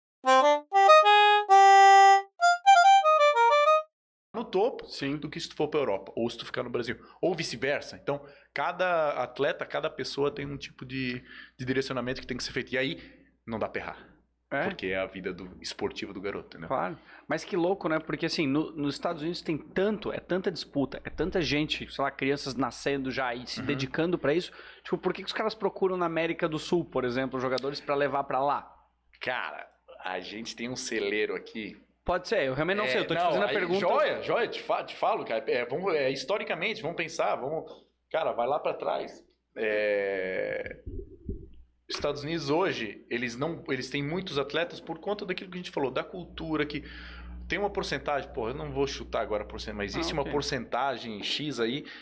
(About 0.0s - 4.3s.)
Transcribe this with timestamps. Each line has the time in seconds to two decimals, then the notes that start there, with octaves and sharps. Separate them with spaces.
0.27 C4
0.42 D4
0.74 G4
0.88 D#5
1.05 G#4
1.50 G4
2.42 F5
2.66 G5
2.76 F5
2.84 G5
3.04 D#5
3.19 D5
3.35 A#4
3.50 D5
3.66 D#5